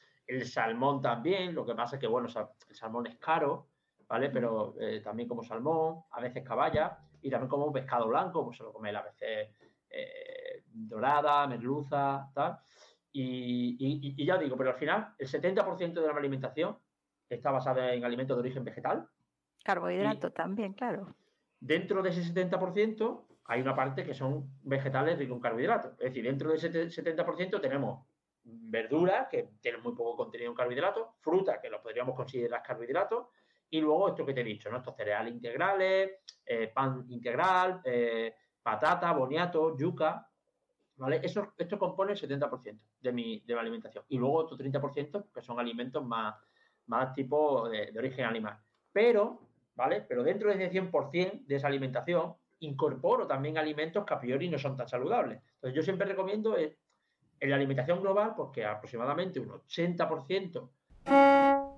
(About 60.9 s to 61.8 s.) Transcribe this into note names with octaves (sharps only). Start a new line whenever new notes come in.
C#4